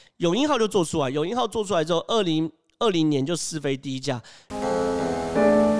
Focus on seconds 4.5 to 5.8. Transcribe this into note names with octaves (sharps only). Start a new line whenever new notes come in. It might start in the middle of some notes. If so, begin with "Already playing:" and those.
Already playing: G#3 C4
F2
E2
A3 D4 G#4 D5